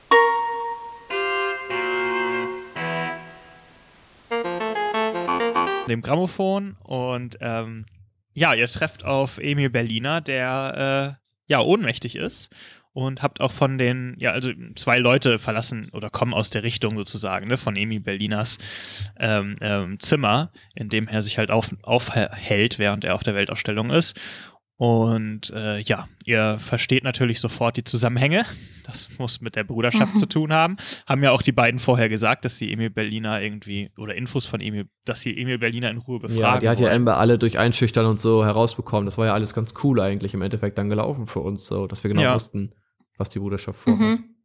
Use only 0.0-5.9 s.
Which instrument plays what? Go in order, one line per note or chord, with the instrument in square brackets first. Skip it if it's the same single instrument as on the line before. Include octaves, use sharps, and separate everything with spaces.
[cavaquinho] A#4 A#5 C#6
[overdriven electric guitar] F4 [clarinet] G4 [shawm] C5
[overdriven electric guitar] A#2 [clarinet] F#4 [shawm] C5
[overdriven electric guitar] E2 [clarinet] E3 [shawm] E4
[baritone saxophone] A#3
F3
A3
G#4
A3
F3
F2
A#3
F2
G4